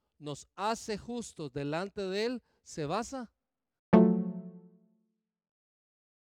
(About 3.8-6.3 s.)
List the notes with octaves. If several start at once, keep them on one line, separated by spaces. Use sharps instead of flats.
F3 F#3 A3